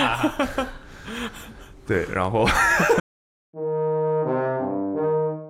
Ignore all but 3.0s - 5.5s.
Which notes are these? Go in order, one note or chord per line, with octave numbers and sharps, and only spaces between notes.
D#3
C3
G2
D#3